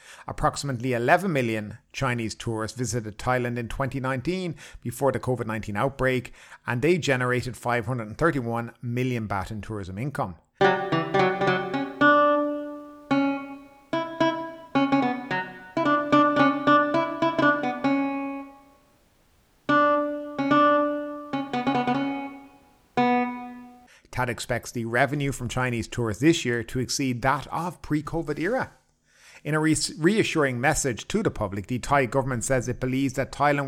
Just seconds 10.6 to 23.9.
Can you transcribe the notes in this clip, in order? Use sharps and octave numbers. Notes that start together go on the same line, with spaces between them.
G3
F#3
E3
G3
F#3
G3
F#3
C#4
D4
C#4
E4
E4
C#4
C#4
B3
F#3
E4
D4
D4
D4
C#4
D4
E4
E4
E4
D4
B3
C#4
D4
C#4
D4
C#4
B3
C#4
B3
B3
C#4
B3